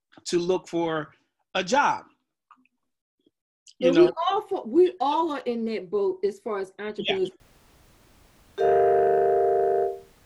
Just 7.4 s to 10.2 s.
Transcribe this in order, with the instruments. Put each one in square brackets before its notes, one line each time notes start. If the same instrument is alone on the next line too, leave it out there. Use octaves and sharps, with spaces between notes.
[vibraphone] G4 A4 A#4 D#5 F5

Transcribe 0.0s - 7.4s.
to look for a job. You And know, we all we all are in that boat as far as entrepreneurs.